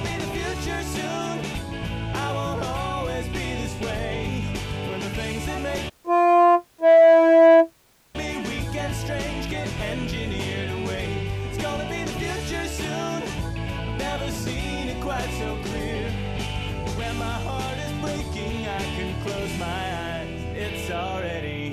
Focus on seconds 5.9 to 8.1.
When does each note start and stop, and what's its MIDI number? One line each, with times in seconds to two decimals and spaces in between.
6.07 6.55 65
6.81 7.60 64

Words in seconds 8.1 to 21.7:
me weak and strange get engineered away, it's gonna be the future soon. Never seen it quite so clear. When my heart is breaking, I can close my eyes. It's already